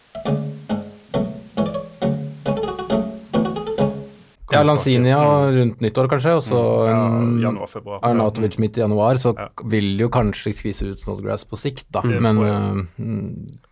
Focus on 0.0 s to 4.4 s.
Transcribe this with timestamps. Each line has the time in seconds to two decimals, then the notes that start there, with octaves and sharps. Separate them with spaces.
0.15 E5
0.26 D2 C#3 G#3 D5
0.70 G#2 G#3 D4
1.14 C#2 B2 F#3 A3
1.57 G#2 E3 G#3 C#5
1.66 D5
1.74 C#5
2.02 D2 C#3 F#3
2.46 C#3 G#3 C#4 B4
2.57 A4
2.63 G#4
2.68 F#4
2.79 F#4
2.90 C#2 C#3 F#3 A3 G#4
3.34 A2 E3 B3 D4 F#4
3.45 F#4
3.56 G#4
3.67 A4
3.78 C#2 C#3 G#3 C#4 B4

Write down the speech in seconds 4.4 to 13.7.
Ja, Lanzinia Lanzini rundt nyttår, kanskje, og så Ja, um, januar, februar. Arnautovic midt i januar, så Ja. vil jo kanskje skvise ut Snodgrass på sikt, da. Men, uh, mm,